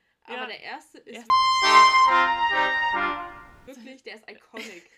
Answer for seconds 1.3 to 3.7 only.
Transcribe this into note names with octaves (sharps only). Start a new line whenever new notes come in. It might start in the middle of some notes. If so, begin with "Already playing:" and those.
Already playing: C6
A3 D#4 G4
C4 F4 A#5
G3 C4 D#4 G4
G3 D4 F4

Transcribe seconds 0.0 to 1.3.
Aber Ja. der erste ist Erste.